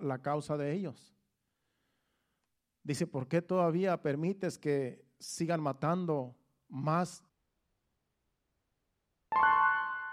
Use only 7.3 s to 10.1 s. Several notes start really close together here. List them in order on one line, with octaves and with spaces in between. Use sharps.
A5 C6 C#6 F#6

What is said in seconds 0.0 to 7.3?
la causa de ellos. Dice, ¿por qué todavía permites que sigan matando más